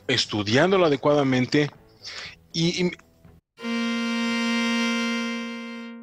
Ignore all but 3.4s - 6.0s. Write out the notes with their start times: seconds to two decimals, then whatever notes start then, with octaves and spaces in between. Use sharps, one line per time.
3.61 A#3 A#4 C5